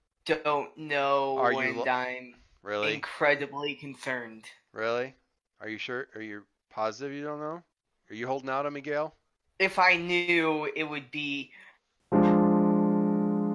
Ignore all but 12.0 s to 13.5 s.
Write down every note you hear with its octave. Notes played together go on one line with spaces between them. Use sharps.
F3 G#3 D4 F4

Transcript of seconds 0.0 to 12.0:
don't know, Are you and lo- I'm Really? incredibly concerned. Really? Are you sure? Are you positive you don't know? Are you holding out on Miguel? If I knew, it would be